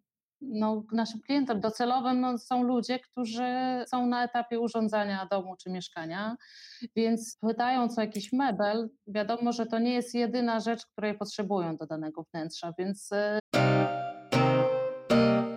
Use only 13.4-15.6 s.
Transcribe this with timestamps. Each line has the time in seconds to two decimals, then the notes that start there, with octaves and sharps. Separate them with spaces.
13.53 C3 G3 D#4 F5
14.32 C3 D#3 C4 C5
15.10 C3 G3 A#3 D#5